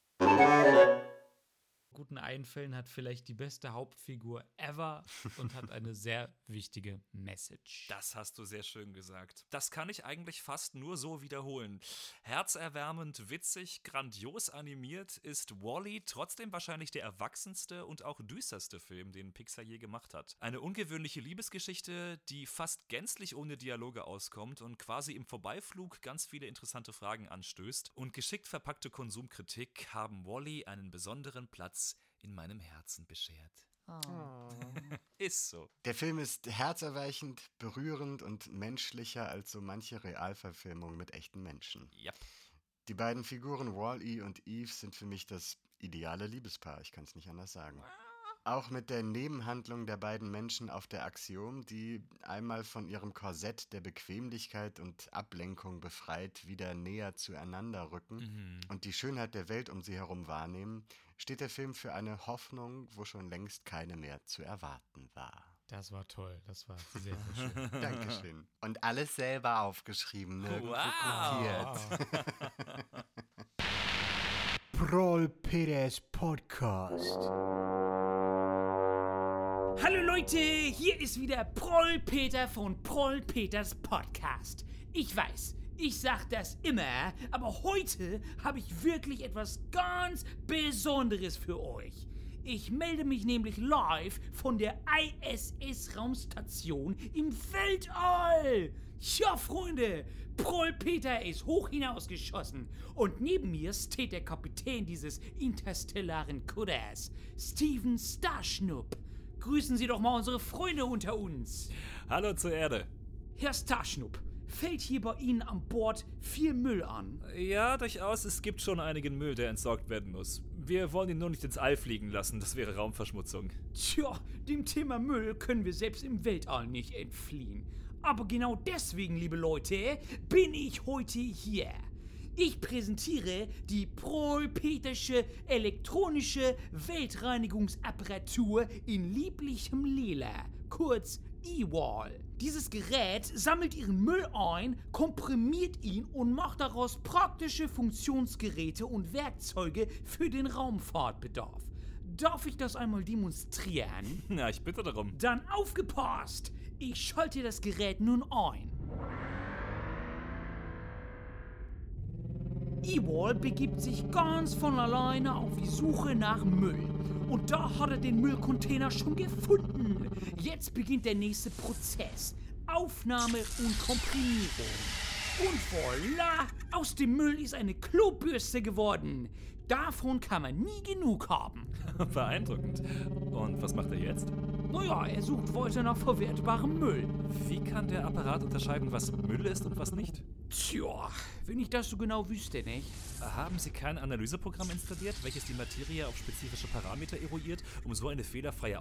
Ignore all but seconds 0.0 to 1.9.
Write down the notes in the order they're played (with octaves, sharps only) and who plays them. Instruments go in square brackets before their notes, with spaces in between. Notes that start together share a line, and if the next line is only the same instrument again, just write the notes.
[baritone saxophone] F#2
[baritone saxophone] G2 [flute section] A5
[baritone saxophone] C#3 [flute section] F#5
[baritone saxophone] D3
[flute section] F#5
E5
[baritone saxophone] C#3 [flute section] D5
[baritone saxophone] B2 [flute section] C#5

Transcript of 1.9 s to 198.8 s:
guten Einfällen, hat vielleicht die beste Hauptfigur ever und hat eine sehr wichtige Message. Das hast du sehr schön gesagt. Das kann ich eigentlich fast nur so wiederholen. Herzerwärmend, witzig, grandios animiert ist Wally trotzdem wahrscheinlich der erwachsenste und auch düsterste Film, den Pixar je gemacht hat. Eine ungewöhnliche Liebesgeschichte, die fast gänzlich ohne Dialoge auskommt und quasi im Vorbeiflug ganz viele interessante Fragen anstößt. Und geschickt verpackte Konsumkritik haben Wally einen besonderen Platz in meinem Herzen beschert. Ist so. Der Film ist herzerweichend, berührend und menschlicher als so manche Realverfilmung mit echten Menschen. Ja. Die beiden Figuren Wall-E und Eve sind für mich das ideale Liebespaar, ich kann es nicht anders sagen. Auch mit der Nebenhandlung der beiden Menschen auf der Axiom, die einmal von ihrem Korsett der Bequemlichkeit und Ablenkung befreit wieder näher zueinander rücken und die Schönheit der Welt um sie herum wahrnehmen, steht der Film für eine Hoffnung, wo schon längst keine mehr zu erwarten war. Das war toll, das war sehr, sehr schön. Dankeschön. Und alles selber aufgeschrieben, nirgendwo Wow. kopiert. Prol Peters Podcast. Hallo Leute, hier ist wieder Proll Peter von Proll Peters Podcast. Ich weiß, ich sag das immer, aber heute habe ich wirklich etwas ganz Besonderes für euch. Ich melde mich nämlich live von der ISS-Raumstation im Weltall. Ja, Freunde, Proll Peter ist hoch hinausgeschossen und neben mir steht der Kapitän dieses interstellaren Kudders, Steven Starschnupp. Grüßen Sie doch mal unsere Freunde unter uns. Hallo zur Erde. Herr Starschnupp, fällt hier bei Ihnen an Bord viel Müll an? Ja, durchaus, es gibt schon einigen Müll, der entsorgt werden muss. Wir wollen ihn nur nicht ins All fliegen lassen, das wäre Raumverschmutzung. Tja, dem Thema Müll können wir selbst im Weltall nicht entfliehen. Aber genau deswegen, liebe Leute, bin ich heute hier. Ich präsentiere die Prohlpetersche elektronische Weltreinigungsapparatur in lieblichem Lila, kurz E-Wall. Dieses Gerät sammelt Ihren Müll ein, komprimiert ihn und macht daraus praktische Funktionsgeräte und Werkzeuge für den Raumfahrtbedarf. Darf ich das einmal demonstrieren? Na, ich bitte darum. Dann aufgepasst! Ich schalte das Gerät nun ein. E-Wall begibt sich ganz von alleine auf die Suche nach Müll. Und da hat er den Müllcontainer schon gefunden. Jetzt beginnt der nächste Prozess. Aufnahme und Komprimierung. Und voilà! Aus dem Müll ist eine Klobürste geworden. Davon kann man nie genug haben. Beeindruckend. Und was macht er jetzt? Naja, er sucht weiter nach verwertbarem Müll. Wie kann der Apparat unterscheiden, was Müll ist und was nicht? Tja, wenn ich das so genau wüsste, nicht? Haben Sie kein Analyseprogramm installiert, welches die Materie auf spezifische Parameter eruiert, um so eine fehlerfreie